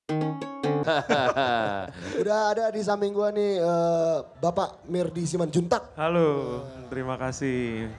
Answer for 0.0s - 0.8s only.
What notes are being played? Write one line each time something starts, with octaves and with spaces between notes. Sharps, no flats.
D#3
C#4
C#5
D3 C4 C#4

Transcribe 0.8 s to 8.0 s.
Udah ada di samping gua nih eh, Bapak Mirdi Simanjuntak. Halo, terima kasih.